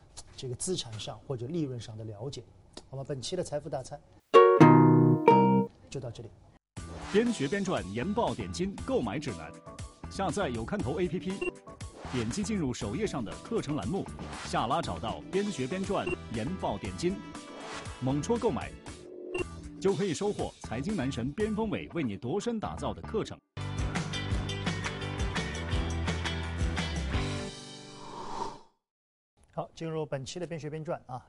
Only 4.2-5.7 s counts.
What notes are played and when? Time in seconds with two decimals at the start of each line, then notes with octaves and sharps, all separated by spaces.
4.34 F#4 A#4 C#5
4.61 B2 D#3 D#4 F4
5.28 C2 A#4